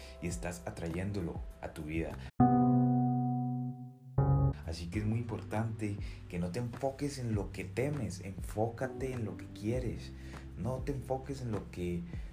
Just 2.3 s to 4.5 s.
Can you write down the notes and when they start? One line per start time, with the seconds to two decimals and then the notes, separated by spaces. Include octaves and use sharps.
2.40 C3 B3
4.18 F#1 C2 C#3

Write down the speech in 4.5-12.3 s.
Así que es muy importante que no te enfoques en lo que temes, enfócate en lo que quieres. No te enfoques en lo que